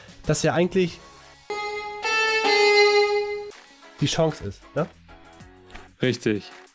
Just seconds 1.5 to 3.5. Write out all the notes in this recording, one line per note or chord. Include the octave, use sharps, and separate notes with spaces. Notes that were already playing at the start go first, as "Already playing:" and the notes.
Already playing: G#4
A4
G#4